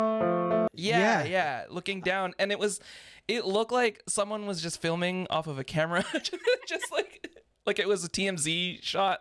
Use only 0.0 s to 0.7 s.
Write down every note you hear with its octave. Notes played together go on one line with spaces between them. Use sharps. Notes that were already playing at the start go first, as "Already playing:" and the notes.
Already playing: A3
F3
A3